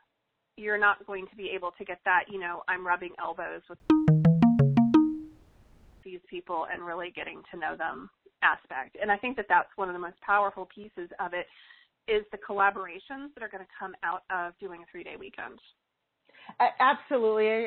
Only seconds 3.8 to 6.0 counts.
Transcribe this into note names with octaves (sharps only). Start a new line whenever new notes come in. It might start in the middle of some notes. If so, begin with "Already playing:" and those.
D#4
D#3
E3
A#3
C#3
A#3
D#4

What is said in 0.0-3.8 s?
you're not going to be able to get that you know I'm rubbing elbows with